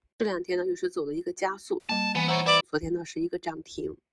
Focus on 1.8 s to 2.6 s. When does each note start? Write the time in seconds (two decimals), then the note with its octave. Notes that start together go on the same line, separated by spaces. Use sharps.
1.89 G3 A#3 A5
2.15 E3 B3 G#5
2.28 E4 C5 C#5 F#5 A#5
2.46 E4 B4 D5